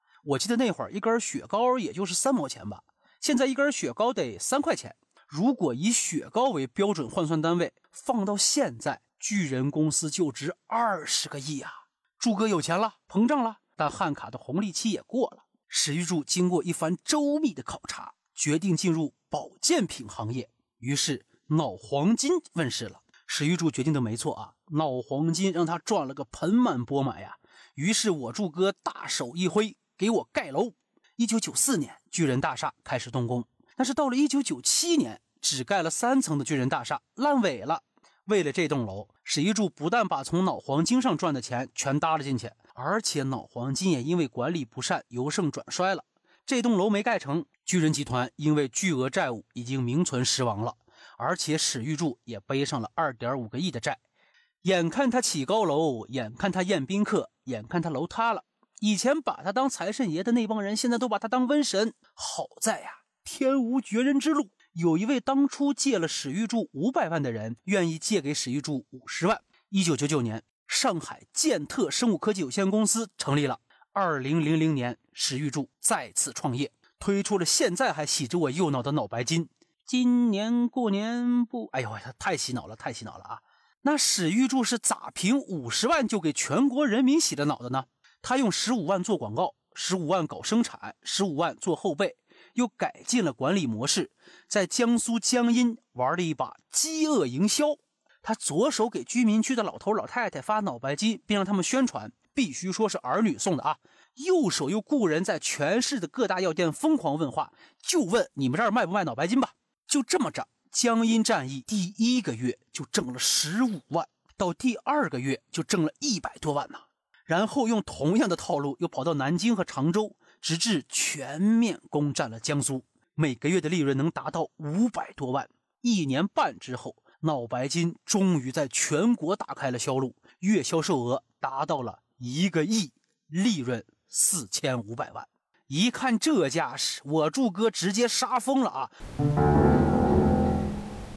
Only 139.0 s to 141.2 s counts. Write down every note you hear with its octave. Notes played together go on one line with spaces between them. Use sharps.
D3
D2
E1
E1
D2
E1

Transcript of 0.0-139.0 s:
我记得那会儿一根雪糕也就是三毛钱吧，现在一根雪糕得三块钱。如果以雪糕为标准换算单位，放到现在，巨人公司就值二十个亿啊！柱哥有钱了，膨胀了，但汉卡的红利期也过了。史玉柱经过一番周密的考察，决定进入保健品行业，于是脑黄金问世了。史玉柱决定的没错啊，脑黄金让他赚了个盆满钵满呀。于是我柱哥大手一挥，给我盖楼。一九九四年，巨人大厦开始动工。但是到了一九九七年，只盖了三层的巨人大厦烂尾了。为了这栋楼，史玉柱不但把从脑黄金上赚的钱全搭了进去，而且脑黄金也因为管理不善由盛转衰了。这栋楼没盖成，巨人集团因为巨额债务已经名存实亡了。而且史玉柱也背上了二点五个亿的债，眼看他起高楼，眼看他宴宾客，眼看他楼塌了。以前把他当财神爷的那帮人，现在都把他当瘟神。好在呀，天无绝人之路，有一位当初借了史玉柱五百万的人，愿意借给史玉柱五十万。一九九九年，上海健特生物科技有限公司成立了。二零零零年，史玉柱再次创业，推出了现在还洗着我右脑的脑白金。今年过年不，哎呦，他太洗脑了，太洗脑了啊！那史玉柱是咋凭五十万就给全国人民洗的脑的呢？他用十五万做广告，十五万搞生产，十五万做后备，又改进了管理模式，在江苏江阴玩了一把饥饿营销。他左手给居民区的老头老太太发脑白金，并让他们宣传，必须说是儿女送的啊。右手又雇人在全市的各大药店疯狂问话，就问你们这儿卖不卖脑白金吧。就这么着，江阴战役第一个月就挣了十五万，到第二个月就挣了一百多万呢。然后用同样的套路又跑到南京和常州，直至全面攻占了江苏，每个月的利润能达到五百多万。一年半之后，脑白金终于在全国打开了销路，月销售额达到了一个亿，利润四千五百万。一看这架势，我柱哥直接杀疯了啊！